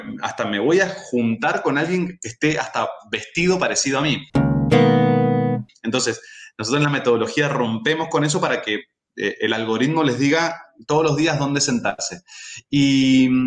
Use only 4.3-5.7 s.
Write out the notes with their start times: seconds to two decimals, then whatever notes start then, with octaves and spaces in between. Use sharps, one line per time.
4.35 C#2 D#3 A#3 C#4
4.72 B2 D#3 G#3 A#3 B3